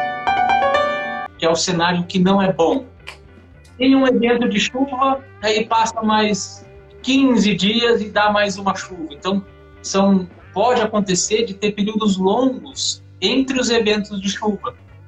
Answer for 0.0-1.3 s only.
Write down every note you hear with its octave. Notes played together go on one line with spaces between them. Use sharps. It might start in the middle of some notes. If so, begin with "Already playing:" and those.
Already playing: D5 F#5
G5
F#5
G5
C#5
D5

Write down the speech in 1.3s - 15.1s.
Que é o cenário que não é bom. Tem um evento de chuva, aí passa mais 15 dias e dá mais uma chuva. Então, são, pode acontecer de ter períodos longos entre os eventos de chuva.